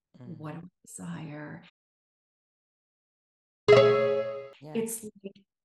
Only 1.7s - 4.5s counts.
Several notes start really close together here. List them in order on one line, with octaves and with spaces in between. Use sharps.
G#4 E5 C#5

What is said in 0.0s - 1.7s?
Mm-hmm. What do I desire?